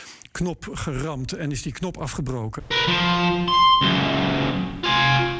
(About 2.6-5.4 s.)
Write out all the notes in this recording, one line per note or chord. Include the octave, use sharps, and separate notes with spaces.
A#4 B4
F3
C6
C#2 F#2
F4 G#5